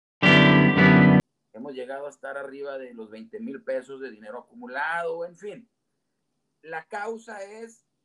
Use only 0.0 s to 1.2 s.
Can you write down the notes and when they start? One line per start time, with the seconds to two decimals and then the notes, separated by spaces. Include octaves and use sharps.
0.23 F#2 D3 G3 B3 E4 G4
0.76 F#2 D3 G3 B3 E4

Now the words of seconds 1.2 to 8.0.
Hemos llegado a estar arriba de los 20 mil pesos de dinero acumulado, en fin. La causa es